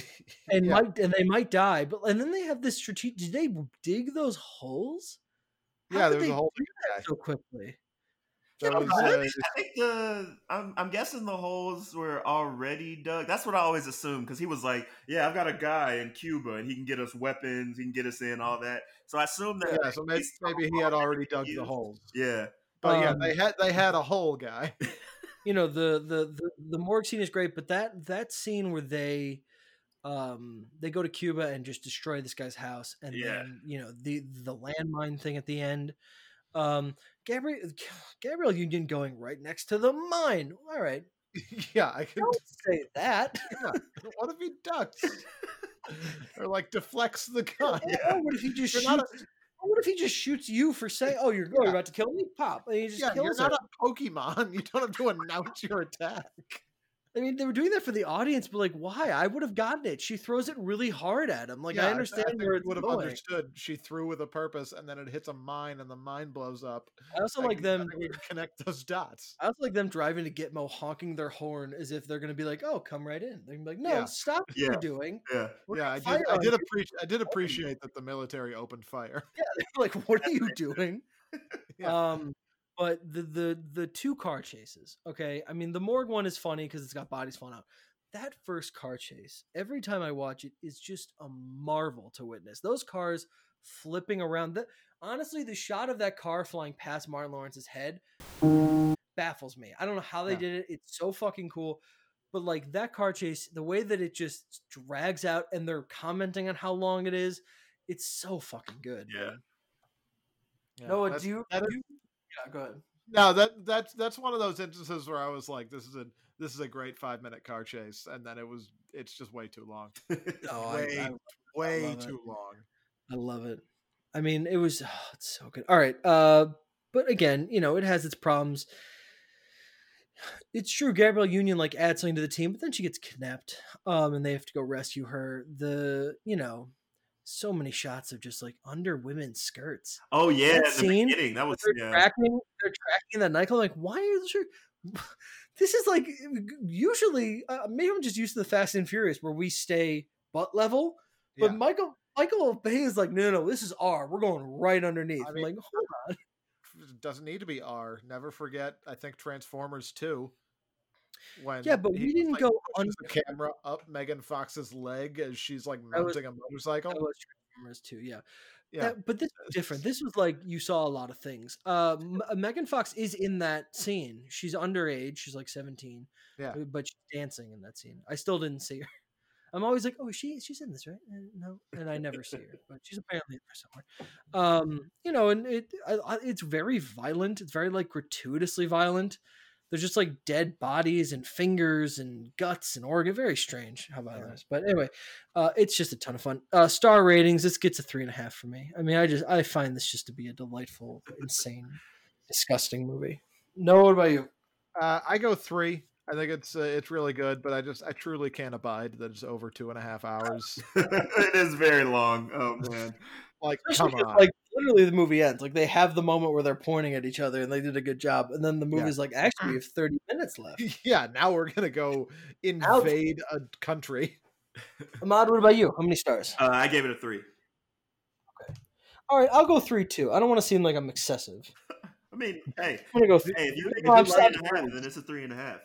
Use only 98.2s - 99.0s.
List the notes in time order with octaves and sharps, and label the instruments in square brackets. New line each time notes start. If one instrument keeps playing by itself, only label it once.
[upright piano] D#3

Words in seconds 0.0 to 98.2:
and Yeah. might and they might die, but and then they have this strategic. Did they dig those holes? How Yeah, did there's a whole thing. that so quickly. That was, I uh, think- I think the I'm, I'm guessing the holes were already dug. That's what I always assume because he was like, "Yeah, I've got a guy in Cuba and he can get us weapons, he can get us in all that." So I assume that yeah, so maybe, maybe he had already dug the holes. Yeah, But yeah, Um, they had they had a hole guy. you know the the the, the morgue scene is great but that that scene where they um they go to cuba and just destroy this guy's house and Yeah. then you know the the landmine thing at the end um gabrielle gabrielle union going right next to the mine all right yeah, I can. don't say that What if he ducks or like deflects the gun? Or what if he just You're shoots what if he just shoots you for saying oh you're, oh, you're about to kill me pop and he just Yeah, you're kills not her. a Pokemon. You don't have to announce your attack. I mean, they were doing that for the audience, but like, why? I would have gotten it. She throws it really hard at him. Like, Yeah, I understand think where it's would have going. understood. She threw with a purpose, and then it hits a mine, and the mine blows up. I also I like them. I think we can connect those dots. I also like them driving to Gitmo, honking their horn as if they're going to be like, "Oh, come right in." They're gonna be like, "No, Yeah. stop what Yeah. you're doing." yeah. We're yeah, I did. I did appreciate. I did appreciate that the military opened fire. Yeah, like, what are you doing? Yeah. Um, but the the the two car chases. Okay, I mean, the morgue one is funny because it's got bodies falling out. That first car chase, every time I watch it, is just a marvel to witness. Those cars flipping around. The honestly, the shot of that car flying past Martin Lawrence's head